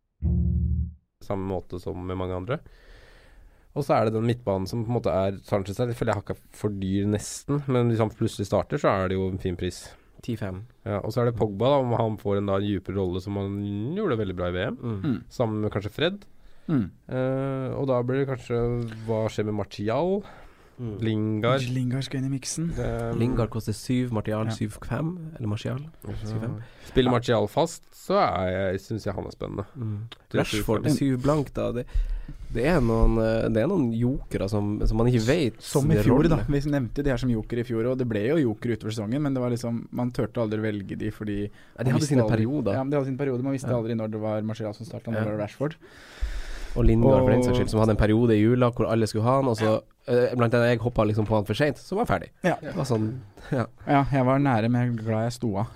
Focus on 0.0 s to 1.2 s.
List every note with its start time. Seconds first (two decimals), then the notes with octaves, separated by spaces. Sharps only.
0.22 D#1 C2 F3